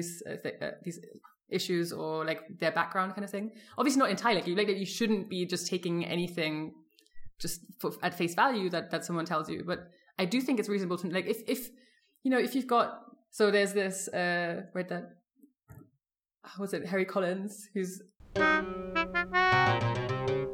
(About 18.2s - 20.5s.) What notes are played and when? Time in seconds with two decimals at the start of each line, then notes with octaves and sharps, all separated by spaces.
18.36 G3
18.39 F#3 D#4
18.95 E4
19.15 F4
19.34 F#4
19.52 C3
19.66 A#2
19.81 A#2
19.95 B2
20.09 C3
20.28 C#3